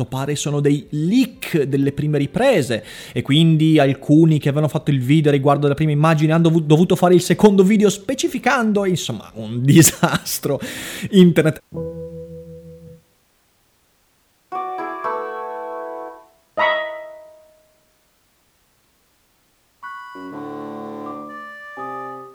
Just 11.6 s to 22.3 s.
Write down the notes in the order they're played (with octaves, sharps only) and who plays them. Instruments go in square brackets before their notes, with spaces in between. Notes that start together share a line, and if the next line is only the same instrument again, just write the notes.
[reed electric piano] E2 E3 B4
[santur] F#4 D5
E4 G#4
A3 B4 C#6 E6
[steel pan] D#5 E5 A#5 B5 C#6
[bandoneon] B5 [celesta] C#6 F#6
[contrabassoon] F#2
[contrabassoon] D2 [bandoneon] A2 D3
[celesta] D6
[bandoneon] D5
[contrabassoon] C3 [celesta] G#5 D#6